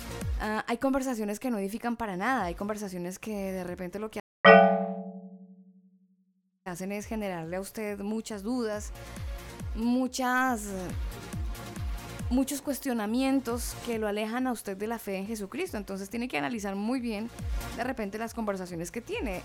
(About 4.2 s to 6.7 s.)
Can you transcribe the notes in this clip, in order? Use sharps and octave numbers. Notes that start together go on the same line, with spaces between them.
F#3 G3 A4 F5 G5 G#5